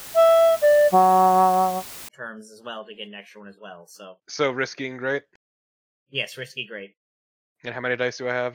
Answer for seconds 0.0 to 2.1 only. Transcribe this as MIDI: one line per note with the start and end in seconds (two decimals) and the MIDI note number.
0.15 0.54 76
0.61 0.87 74
0.91 1.77 54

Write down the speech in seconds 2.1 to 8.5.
terms as well to get an extra one as well. So So risky and great. yes, risky, great. And how many dice do I have,